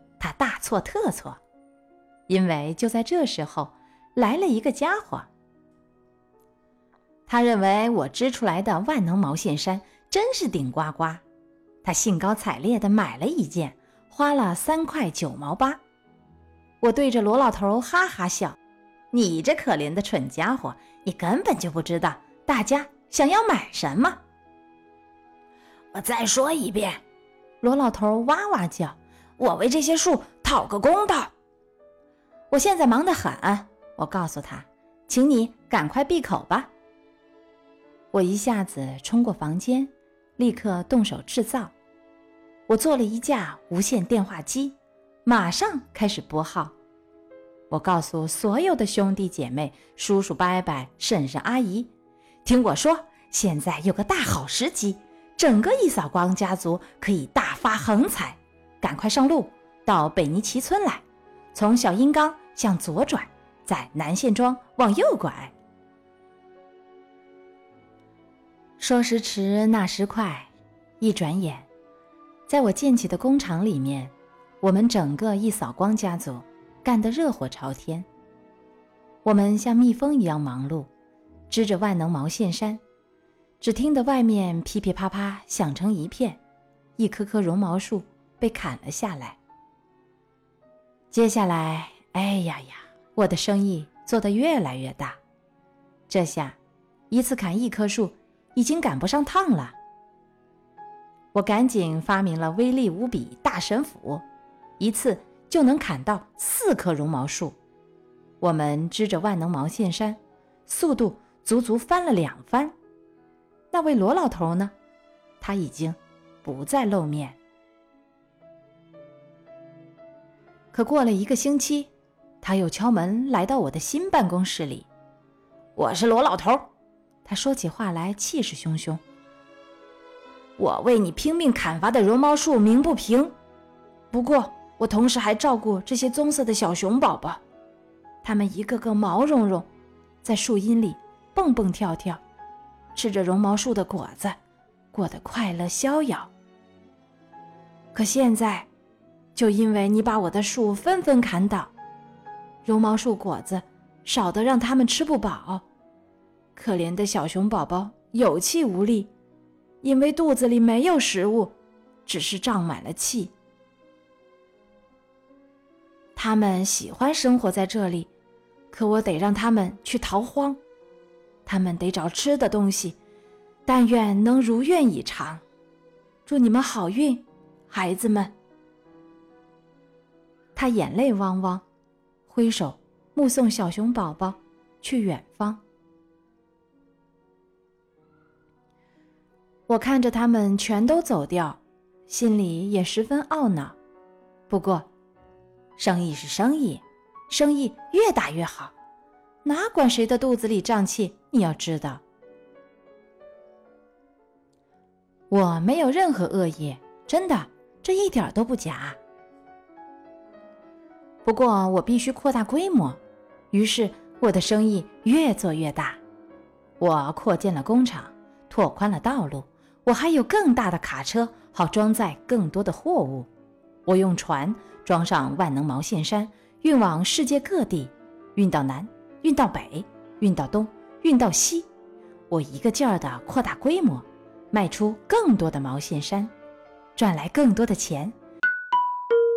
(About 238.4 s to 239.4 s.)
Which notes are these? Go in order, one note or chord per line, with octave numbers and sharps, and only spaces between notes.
F#6
B5
A#4